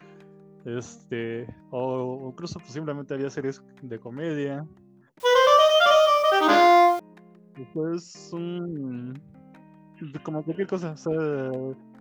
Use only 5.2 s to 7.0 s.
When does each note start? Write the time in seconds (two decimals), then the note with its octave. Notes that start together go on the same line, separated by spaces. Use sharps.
5.25 B4
5.35 C5
5.47 D5
5.58 D#5
5.69 D#5
5.80 F5
5.86 D5
5.90 D#5
6.07 D5
6.24 D#5
6.32 G4
6.40 D#4
6.48 G#3 D4 F4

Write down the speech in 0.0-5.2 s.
Este, o incluso pues, simplemente había series de comedia.